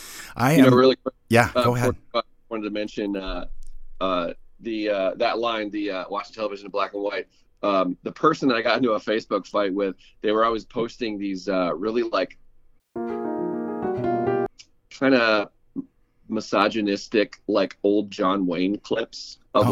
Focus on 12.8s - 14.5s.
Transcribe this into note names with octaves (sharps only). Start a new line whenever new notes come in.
A#3 F4
G#4
D#4
F3
A#3
G#4
G3 F#4
B2
F4
A#3
B2 G4